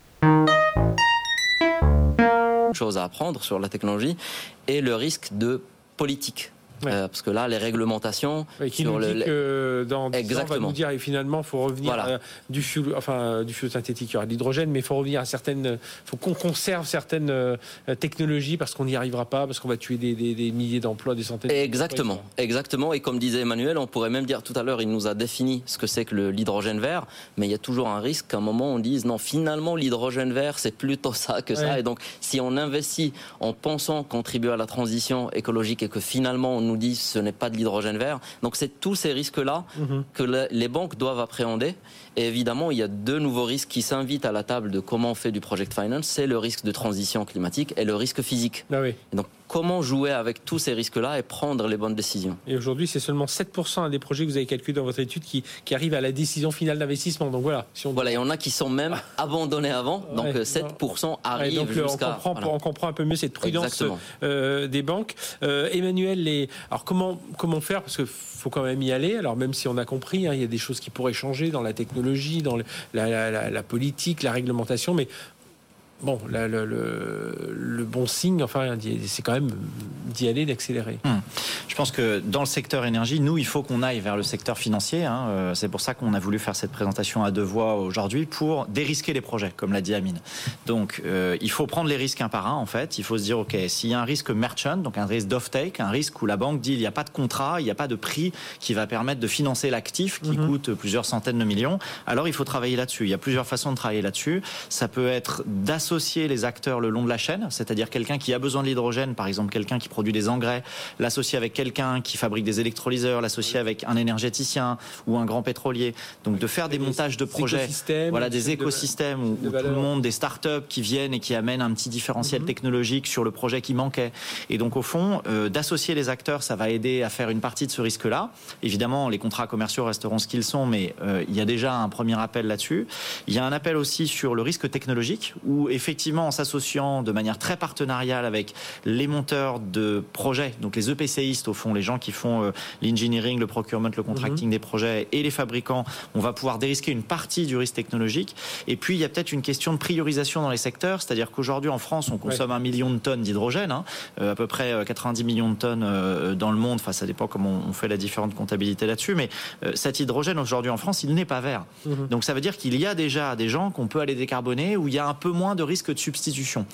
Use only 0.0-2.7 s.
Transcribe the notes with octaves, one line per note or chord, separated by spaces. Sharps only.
D#3
D#5
A1
A#5
A#6
B6
E4
D2
A#3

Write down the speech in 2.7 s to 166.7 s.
de choses à apprendre sur la technologie, et le risque de politique. Euh, parce que là, les réglementations qui nous dit que dans 10 Exactement. on va nous dire et finalement, il faut revenir euh, du fuel, enfin du fuel synthétique, il y aura de l'hydrogène, mais il faut revenir à certaines, faut qu'on conserve certaines euh, technologies parce qu'on n'y arrivera pas, parce qu'on va tuer des, des, des milliers d'emplois, des centaines. Exactement, exactement. Et comme disait Emmanuel, on pourrait même dire tout à l'heure, il nous a défini ce que c'est que l'hydrogène vert, mais il y a toujours un risque qu'à un moment on dise non, finalement l'hydrogène vert c'est plutôt ça que ça. Et donc, si on investit en pensant contribuer à la transition écologique et que finalement on nous dit ce n'est pas de l'hydrogène vert. Donc c'est tous ces risques-là mhm. que les banques doivent appréhender. Et évidemment, il y a deux nouveaux risques qui s'invitent à la table de comment on fait du project finance. C'est le risque de transition climatique et le risque physique. Ah oui. donc comment jouer avec tous ces risques-là et prendre les bonnes décisions. Et aujourd'hui, c'est seulement 7% des projets que vous avez calculés dans votre étude qui, qui arrivent à la décision finale d'investissement. Donc voilà. Si on... Voilà, il y en a qui sont même abandonnés avant. Donc 7% arrivent jusqu'à... On comprend, on comprend un peu mieux cette prudence euh, des banques. Euh, Emmanuel, les... alors comment, comment faire? Parce que faut quand même y aller. Alors même si on a compris, hein, il y a des choses qui pourraient changer dans la technologie, dans la, la, la politique, la réglementation, mais bon, le, le, bon signe, enfin, c'est quand même d'y aller, d'accélérer. Hmm. Je pense que dans le secteur énergie, nous, il faut qu'on aille vers le secteur financier. Hein. Euh, c'est pour ça qu'on a voulu faire cette présentation à deux voix aujourd'hui pour dérisquer les projets, comme l'a dit Amine. Donc, euh, il faut prendre les risques un par un, en fait. Il faut se dire, OK, s'il y a un risque merchant, donc un risque d'off-take, un risque où la banque dit il n'y a pas de contrat, il n'y a pas de prix qui va permettre de financer l'actif qui mhm. coûte plusieurs centaines de millions, alors il faut travailler là-dessus. Il y a plusieurs façons de travailler là-dessus. Ça peut être d'associer les acteurs le long de la chaîne, c'est-à-dire quelqu'un qui a besoin de l'hydrogène, par exemple quelqu'un qui produit des engrais, l'associer avec quelqu'un qui fabrique des électrolyseurs, l'associer avec un énergéticien ou un grand pétrolier. Donc de faire des, montages de projets, voilà des écosystèmes où, tout le monde, des startups qui viennent et qui amènent un petit différentiel mhm. technologique sur le projet qui manquait. Et donc au fond, euh, d'associer les acteurs, ça va aider à faire une partie de ce risque-là. Évidemment, les contrats commerciaux resteront ce qu'ils sont, mais euh, il y a déjà un premier appel là-dessus. Il y a un appel aussi sur le risque technologique, où effectivement, en s'associant de manière très partenariale avec les monteurs de projets, donc les EPCistes au fond, les gens qui font euh, l'engineering, le procurement, le contracting mhm. des projets et les fabricants, on va pouvoir dérisquer une partie du risque technologique. Et puis, il y a peut-être une question de priorisation dans les secteurs, c'est-à-dire qu'aujourd'hui en France, on consomme un million de tonnes d'hydrogène, hein, euh, à peu près 90 millions de tonnes dans le monde. Enfin, ça dépend comment on fait la différente comptabilité là-dessus, mais cet hydrogène aujourd'hui en France, il n'est pas vert. Mhm. Donc ça veut dire qu'il y a déjà des gens qu'on peut aller décarboner où il y a un peu moins de risque de substitution.